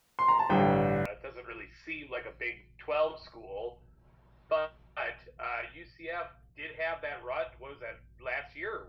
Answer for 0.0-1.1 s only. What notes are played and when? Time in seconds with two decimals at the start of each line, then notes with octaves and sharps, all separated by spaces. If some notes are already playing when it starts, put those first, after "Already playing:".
0.19 C6
0.28 A#5
0.39 A5
0.49 A1 G2 D3 G5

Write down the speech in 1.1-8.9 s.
It doesn't really seem like a Big 12 school, but uh, UCF did have that run. What was that last year?